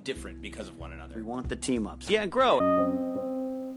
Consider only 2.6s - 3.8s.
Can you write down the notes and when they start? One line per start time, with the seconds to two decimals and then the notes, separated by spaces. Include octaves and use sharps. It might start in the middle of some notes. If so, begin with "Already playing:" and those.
Already playing: F#2 D#5
2.77 C4
3.15 C4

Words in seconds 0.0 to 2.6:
different because of one another. We want the team ups. Yeah, and grow.